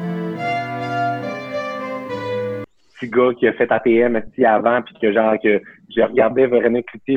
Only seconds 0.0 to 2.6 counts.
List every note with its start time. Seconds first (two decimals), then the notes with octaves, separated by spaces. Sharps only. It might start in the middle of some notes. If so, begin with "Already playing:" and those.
Already playing: D3 F3 A3 E4
0.36 B2 B3 D4 F5
0.80 F5
1.22 C3 G#3 C4 D5
1.52 D5
1.80 C5
2.09 A2 G#3 D4 B4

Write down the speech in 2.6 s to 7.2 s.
petit gars qui a fait ATM avant, puis que genre, que j'ai regardé Véronique Cloutier